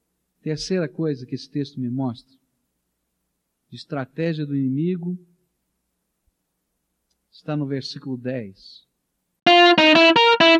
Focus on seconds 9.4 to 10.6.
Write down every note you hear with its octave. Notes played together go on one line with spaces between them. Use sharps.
F4
D#4
E4
A#4
E4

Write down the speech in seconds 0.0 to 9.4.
Terceira coisa que esse texto me mostra, de estratégia do inimigo, está no versículo 10.